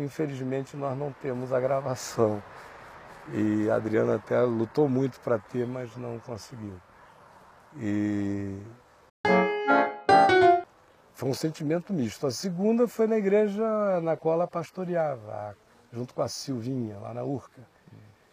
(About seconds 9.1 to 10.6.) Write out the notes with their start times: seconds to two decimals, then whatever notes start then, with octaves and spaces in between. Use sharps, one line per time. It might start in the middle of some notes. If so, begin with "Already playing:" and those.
9.25 A2 F#3 A#3 G#4
9.67 D3 F3 A3 C#4
10.08 D3 F3 A3 C#4 G4
10.29 F#4
10.41 F4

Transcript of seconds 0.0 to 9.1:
Infelizmente nós não temos a gravação. E a Adriana até lutou muito para ter, mas não conseguiu. E